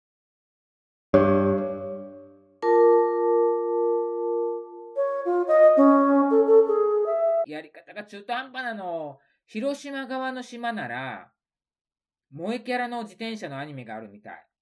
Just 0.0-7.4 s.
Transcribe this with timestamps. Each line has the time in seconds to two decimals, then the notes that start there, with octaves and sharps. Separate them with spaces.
1.14 G2 C#5
2.62 F4 A#4 A5 D6
4.96 C#5
5.25 F4
5.48 D#5
5.77 C#4
6.31 A4
6.47 A4
6.68 G#4
7.06 E5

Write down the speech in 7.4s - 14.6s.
やり方が中途半端なの。広島側の島なら、萌えキャラの自転車のアニメがあるみたい。